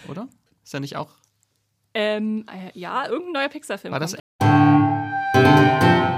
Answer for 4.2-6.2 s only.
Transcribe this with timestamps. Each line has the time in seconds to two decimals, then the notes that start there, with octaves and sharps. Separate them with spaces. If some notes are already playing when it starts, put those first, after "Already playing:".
4.41 A2 D3 G5
4.88 G5
5.34 C3
5.45 D3
5.57 C3
5.81 C3 F3